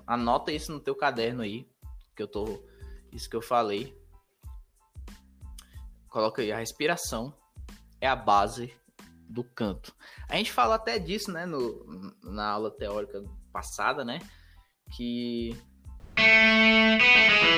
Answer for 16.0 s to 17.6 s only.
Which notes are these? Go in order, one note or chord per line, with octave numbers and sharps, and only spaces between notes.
A3
B3
A3
G#3
E3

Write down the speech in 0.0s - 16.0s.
Anota isso no teu caderno aí, que eu tô isso que eu falei. Coloca aí a respiração é a base do canto. A gente fala até disso, né, no, na aula teórica passada, né, que